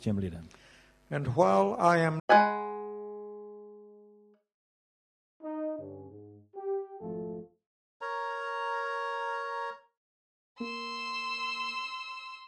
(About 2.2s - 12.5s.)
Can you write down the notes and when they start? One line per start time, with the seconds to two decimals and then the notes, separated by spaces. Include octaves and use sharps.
2.29 G#3 F#5 G#5 B5
5.43 D#4
5.78 G2 D3 C#4
6.10 G#2
6.55 G4
7.01 G#1 F2 F3 A3 F4 A4
8.01 A#4 C#5 A#5
10.60 A#3 C6 E6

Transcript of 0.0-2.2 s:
těm lidem. And while I am